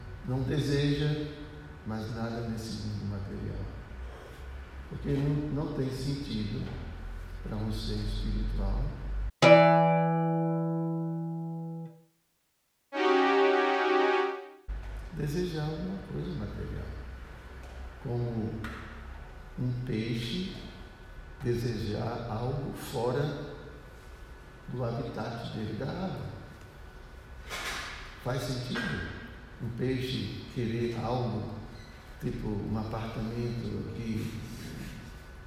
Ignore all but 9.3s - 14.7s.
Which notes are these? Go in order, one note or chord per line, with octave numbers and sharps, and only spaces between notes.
E3 D5
C#4 D#4 F#4 G4